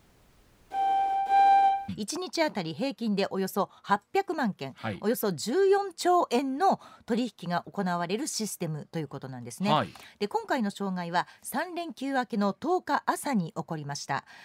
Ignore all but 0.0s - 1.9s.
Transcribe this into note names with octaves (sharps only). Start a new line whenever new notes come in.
G5
G5